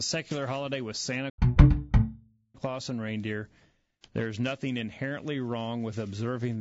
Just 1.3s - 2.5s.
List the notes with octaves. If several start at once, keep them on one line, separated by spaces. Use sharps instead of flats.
B2
D3
D3
A2